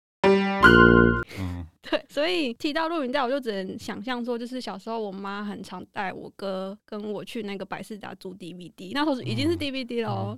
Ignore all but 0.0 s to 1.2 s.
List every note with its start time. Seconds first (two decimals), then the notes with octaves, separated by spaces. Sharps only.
0.24 G3
0.63 A#1 C6 F6 F#6